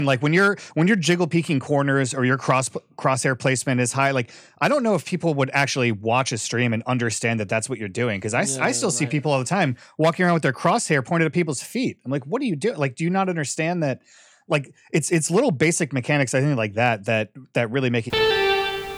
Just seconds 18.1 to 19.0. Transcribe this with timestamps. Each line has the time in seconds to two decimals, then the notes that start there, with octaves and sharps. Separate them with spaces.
18.13 A4
18.30 G4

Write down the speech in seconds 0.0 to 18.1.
Like when you're when you're jiggle peeking corners or your cross crosshair placement is high. Like I don't know if people would actually watch a stream and understand that that's what you're doing. Because I, Yeah, still see people all the time walking around with their crosshair pointed at people's feet. I'm like, what do you do? Like, do you not understand that? Like it's it's little basic mechanics I think like that that that really make a